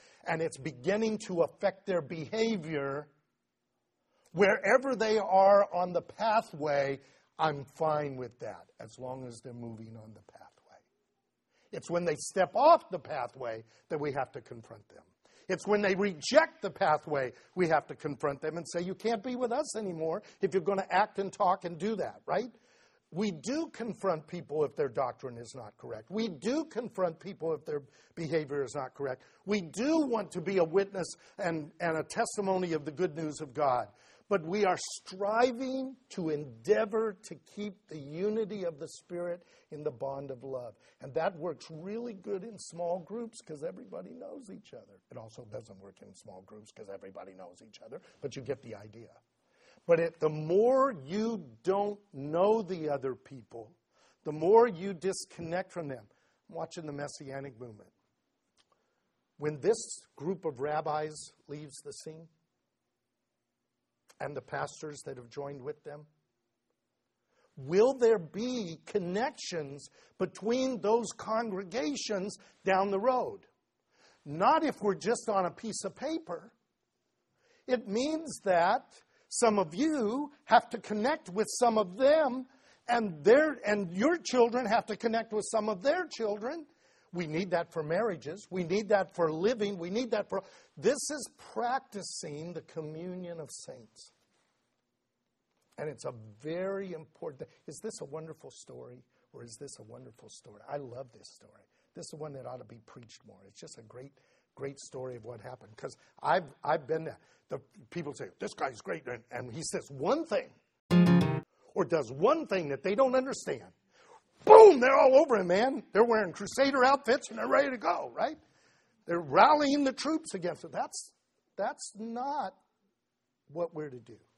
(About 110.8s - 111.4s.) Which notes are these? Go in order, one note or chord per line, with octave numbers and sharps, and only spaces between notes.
F3 G#3
C#3 F3
C3 D#3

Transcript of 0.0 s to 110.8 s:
and it's beginning to affect their behavior, wherever they are on the pathway, I'm fine with that as long as they're moving on the pathway. It's when they step off the pathway that we have to confront them. It's when they reject the pathway we have to confront them and say, You can't be with us anymore if you're going to act and talk and do that, right? We do confront people if their doctrine is not correct. We do confront people if their behavior is not correct. We do want to be a witness and, and a testimony of the good news of God. But we are striving to endeavor to keep the unity of the Spirit in the bond of love. And that works really good in small groups because everybody knows each other. It also doesn't work in small groups because everybody knows each other, but you get the idea. But it, the more you don't know the other people, the more you disconnect from them. I'm watching the Messianic movement. When this group of rabbis leaves the scene, and the pastors that have joined with them? Will there be connections between those congregations down the road? Not if we're just on a piece of paper. It means that some of you have to connect with some of them and their and your children have to connect with some of their children. We need that for marriages. We need that for living. We need that for this is practicing the communion of saints. And it's a very important is this a wonderful story or is this a wonderful story? I love this story. This is one that ought to be preached more. It's just a great great story of what happened because I've, I've been there. The people say, this guy's great, and, and he says one thing